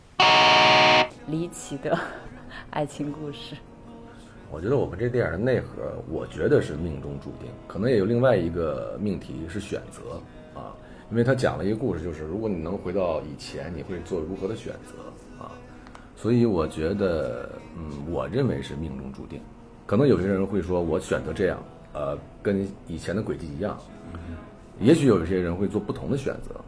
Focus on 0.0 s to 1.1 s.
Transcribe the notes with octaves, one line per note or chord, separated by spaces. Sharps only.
D#4 F#4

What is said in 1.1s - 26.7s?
离奇的爱情故事。我觉得我们这电影的内核，我觉得是命中注定，可能也有另外一个命题是选择啊，因为他讲了一个故事，就是如果你能回到以前，你会做如何的选择啊？所以我觉得，嗯，我认为是命中注定。可能有些人会说，我选择这样，呃，跟以前的轨迹一样。也许有一些人会做不同的选择。